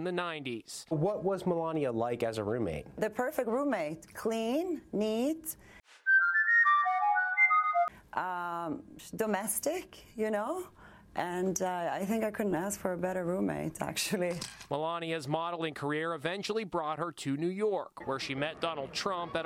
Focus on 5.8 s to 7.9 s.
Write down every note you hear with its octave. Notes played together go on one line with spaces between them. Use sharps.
G6
F6
A6
A#6
D6
F#5
G#5
F#6
C7
D#6
D#6
F5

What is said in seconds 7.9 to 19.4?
um, domestic, you know. And uh, I think I couldn't ask for a better roommate, actually. Melania's modeling career eventually brought her to New York, where she met Donald Trump at